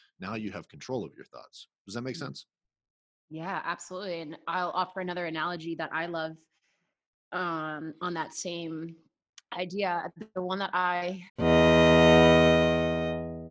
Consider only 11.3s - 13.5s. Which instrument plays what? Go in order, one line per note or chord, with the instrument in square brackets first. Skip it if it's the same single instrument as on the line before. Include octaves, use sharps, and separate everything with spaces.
[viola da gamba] E2 D#5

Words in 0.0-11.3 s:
now you have control of your thoughts does that make mm. sense yeah absolutely and i'll offer another analogy that i love um, on that same idea the one that i